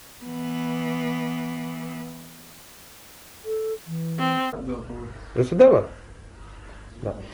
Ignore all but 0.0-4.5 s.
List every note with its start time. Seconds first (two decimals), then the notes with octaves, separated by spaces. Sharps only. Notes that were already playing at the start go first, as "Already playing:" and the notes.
0.24 E3 B3
3.45 A4
3.87 E3
4.19 C4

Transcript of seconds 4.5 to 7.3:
Да, Весадева? Да.